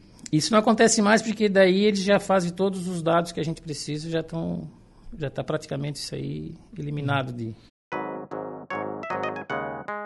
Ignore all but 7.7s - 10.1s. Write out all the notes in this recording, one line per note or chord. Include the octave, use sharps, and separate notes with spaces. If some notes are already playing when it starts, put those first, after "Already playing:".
G#1 G#2 F#3 B4
G#1 G#2 F#3
G#1 G#2 F#3 C#5
E5
G#1 G#2 F#3 D#5
D#5
G#5
D#2 C#3 G#3 F#5
G#3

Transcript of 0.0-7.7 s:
Isso não acontece mais porque daí eles já fazem todos os dados que a gente precisa, já estão já está praticamente isso aí eliminado de.